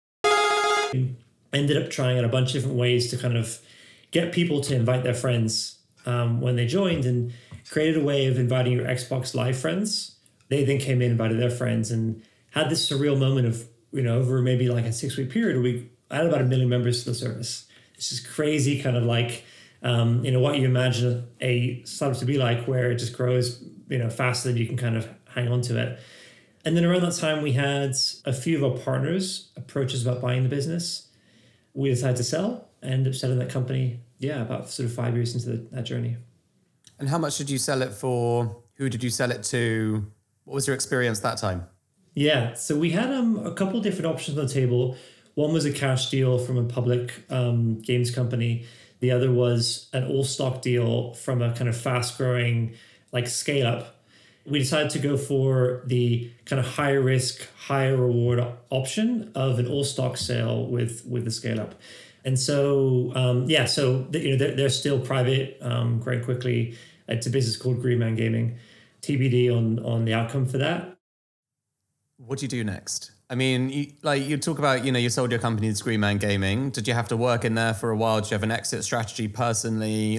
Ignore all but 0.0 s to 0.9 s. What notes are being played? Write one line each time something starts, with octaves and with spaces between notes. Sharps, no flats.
G#4 F5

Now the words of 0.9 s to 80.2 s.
And ended up trying out a bunch of different ways to kind of get people to invite their friends um, when they joined, and created a way of inviting your Xbox Live friends. They then came in, invited their friends, and had this surreal moment of you know over maybe like a six week period. We had about a million members to the service. It's just crazy, kind of like um, you know what you imagine a startup to be like, where it just grows you know faster than you can kind of hang on to it. And then around that time, we had a few of our partners approach us about buying the business. We decided to sell and ended up selling that company. Yeah, about sort of five years into the, that journey. And how much did you sell it for? Who did you sell it to? What was your experience that time? Yeah, so we had um, a couple different options on the table. One was a cash deal from a public um, games company. The other was an all stock deal from a kind of fast growing like scale up. We decided to go for the kind of higher risk, higher reward option of an all stock sale with with the scale up. And so um, yeah, so you know they're, they're still private, um, growing quickly. It's a business called Green Man Gaming. TBD on on the outcome for that. What do you do next? I mean, you, like you talk about, you know, you sold your company to Green Man Gaming. Did you have to work in there for a while? Did you have an exit strategy personally?